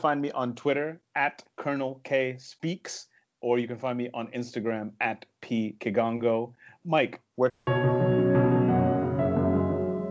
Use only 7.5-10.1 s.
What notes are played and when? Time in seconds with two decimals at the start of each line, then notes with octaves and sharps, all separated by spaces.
7.67 B2 C#5
7.84 B2
8.00 F#3
8.18 C#4
8.35 B2
8.51 F#3
8.68 F#2 F#5
8.85 F#2
9.03 C#3
9.19 F#1 E5
9.37 F#2
9.53 G#3
9.70 F#3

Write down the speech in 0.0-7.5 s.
find me on Twitter at Colonel K Speaks, or you can find me on Instagram at P Kigongo. Mike, where